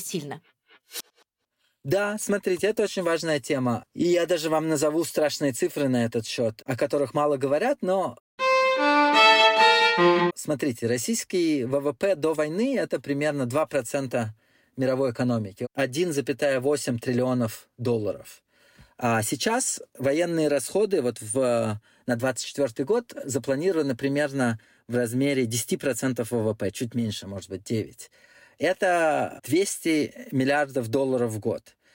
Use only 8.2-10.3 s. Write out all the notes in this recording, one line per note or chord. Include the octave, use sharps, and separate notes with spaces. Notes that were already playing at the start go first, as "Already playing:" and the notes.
C5
D4
A4 E5
A#4 A5
F3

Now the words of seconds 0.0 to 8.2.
сильно. Да, смотрите, это очень важная тема. И я даже вам назову страшные цифры на этот счет, о которых мало говорят, но